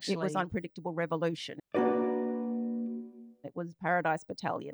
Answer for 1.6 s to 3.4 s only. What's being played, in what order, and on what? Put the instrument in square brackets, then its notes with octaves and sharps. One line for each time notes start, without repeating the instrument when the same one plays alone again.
[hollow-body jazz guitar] A#3 D4 F#4 B4 D5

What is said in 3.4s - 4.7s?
It was paradise battalion.